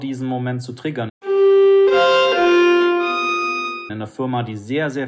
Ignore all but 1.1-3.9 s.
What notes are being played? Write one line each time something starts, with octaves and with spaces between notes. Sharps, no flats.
G4
C5 F5
F4
D#6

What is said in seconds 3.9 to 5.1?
in einer Firma, die sehr, sehr